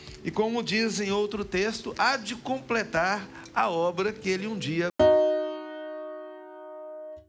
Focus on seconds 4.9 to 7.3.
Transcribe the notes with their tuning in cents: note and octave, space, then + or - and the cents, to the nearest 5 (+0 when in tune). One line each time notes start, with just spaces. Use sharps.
D#4 -10 F#4 +0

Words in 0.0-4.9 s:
e, como diz em outro texto, há de completar a obra que Ele um dia